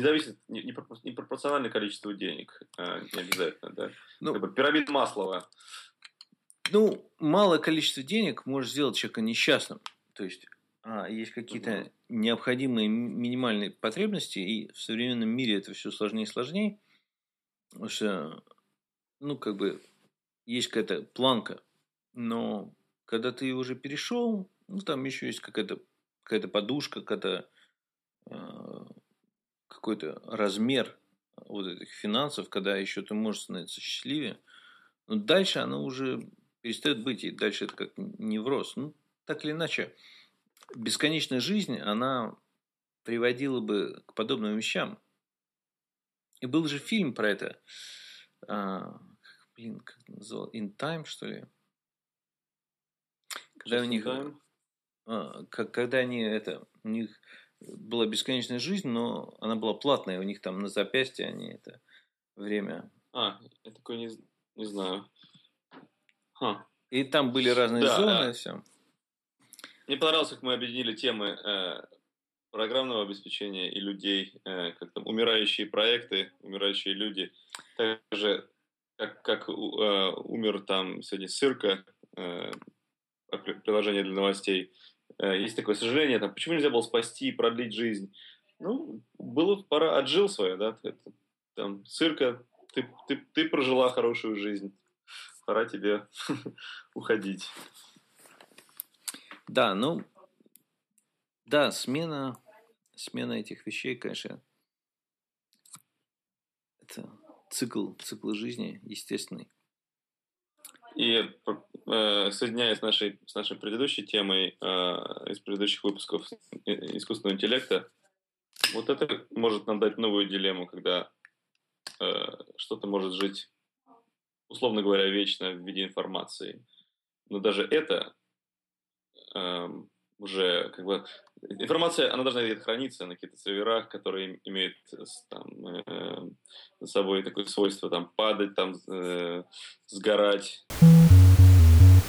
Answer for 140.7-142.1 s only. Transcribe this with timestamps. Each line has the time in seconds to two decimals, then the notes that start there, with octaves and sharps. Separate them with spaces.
140.82 E3
141.10 F#2
141.38 F#2
141.59 E2
141.80 F#2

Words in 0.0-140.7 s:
зависит не, не, пропорционально количеству денег, а, не обязательно, да. Ну, как бы пирамид Маслова. Ну, малое количество денег может сделать человека несчастным. То есть, а, есть какие-то угу. необходимые минимальные потребности, и в современном мире это все сложнее и сложнее. Потому что, ну, как бы, есть какая-то планка, но когда ты уже перешел, ну, там еще есть какая-то какая-то подушка, какая-то э, какой-то размер вот этих финансов, когда еще ты можешь становиться счастливее. Но дальше она уже перестает быть, и дальше это как невроз. Ну, так или иначе, бесконечная жизнь, она приводила бы к подобным вещам. И был же фильм про это. А, блин, как называл? In Time, что ли? Когда Just у них... Time? А, как, когда они это, у них была бесконечная жизнь, но она была платная, у них там на запястье они это время. А, я такой не, не знаю. Ха. И там были разные да, зоны, и все. Мне понравилось, как мы объединили темы э, программного обеспечения и людей, э, как там умирающие проекты, умирающие люди. Также, как, как э, умер там сегодня Сырка, э, приложение для новостей, есть такое сожаление, там, почему нельзя было спасти и продлить жизнь? Ну, было пора, отжил свое, да, там, цирка, ты, ты, ты прожила хорошую жизнь, пора тебе уходить. Да, ну, да, смена, смена этих вещей, конечно, это цикл, цикл жизни естественный. И э, соединяясь с нашей, с нашей предыдущей темой э, из предыдущих выпусков искусственного интеллекта, вот это может нам дать новую дилемму, когда э, что-то может жить, условно говоря, вечно в виде информации. Но даже это э, уже как бы информация, она должна храниться на каких-то серверах, которые имеют там, э, за собой такое свойство там падать, там э, сгорать,